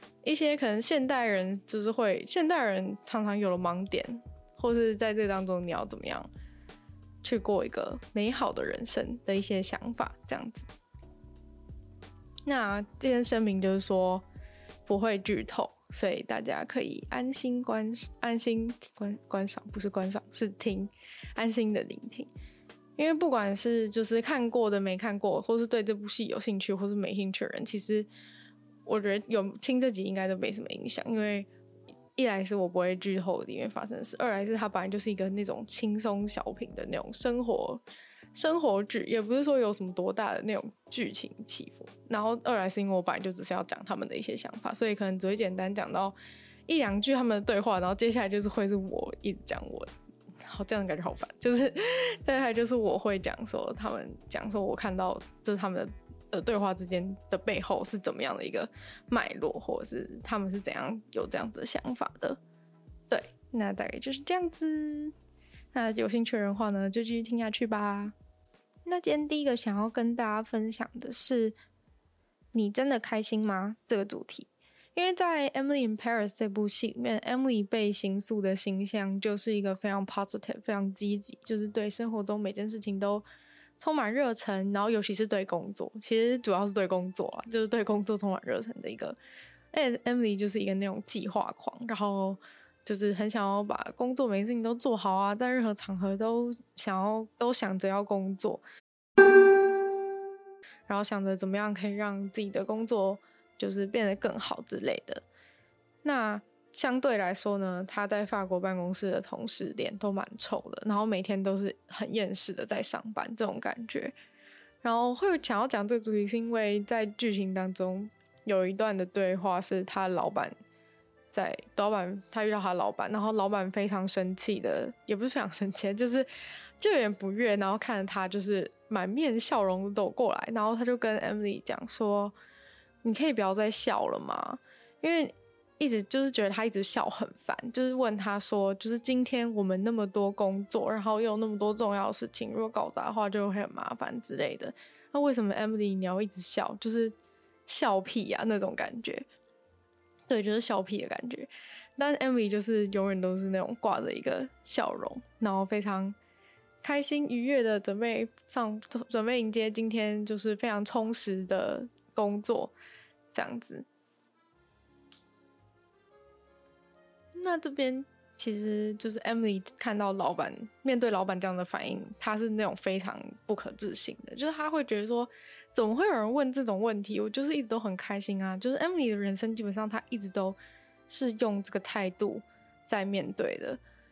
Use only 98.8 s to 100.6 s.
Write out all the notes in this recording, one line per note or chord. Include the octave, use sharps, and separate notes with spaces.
G4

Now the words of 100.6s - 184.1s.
然后想着怎么样可以让自己的工作就是变得更好之类的。那相对来说呢，他在法国办公室的同事脸都蛮臭的，然后每天都是很厌世的在上班这种感觉。然后会想要讲这个主题，是因为在剧情当中有一段的对话，是他老板在老板他遇到他老板，然后老板非常生气的，也不是非常生气，就是 就有点不悦，然后看着他就是满面笑容的走过来，然后他就跟 Emily 讲说：“你可以不要再笑了吗？因为。”一直就是觉得他一直笑很烦，就是问他说，就是今天我们那么多工作，然后又有那么多重要的事情，如果搞砸的话就会很麻烦之类的。那为什么 Emily 你要一直笑？就是笑屁啊那种感觉。对，就是笑屁的感觉。但 Emily 就是永远都是那种挂着一个笑容，然后非常 开心愉悦的准备上，准备迎接今天就是非常充实的工作，这样子。那这边 其实就是 Emily 看到老板面对老板这样的反应，他是那种非常不可置信的，就是他会觉得说，怎么会有人问这种问题？我就是一直都很开心啊，就是 Emily 的人生基本上他一直都 是用这个态度在面对的，